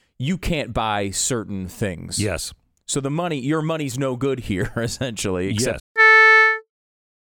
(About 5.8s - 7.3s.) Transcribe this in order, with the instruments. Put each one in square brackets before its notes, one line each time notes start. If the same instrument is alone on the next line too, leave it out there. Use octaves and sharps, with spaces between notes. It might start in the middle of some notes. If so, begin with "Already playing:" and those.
[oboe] A4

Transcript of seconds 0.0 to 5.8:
you can't buy certain things. Yes. So the money, your money's no good here, essentially, except Yes.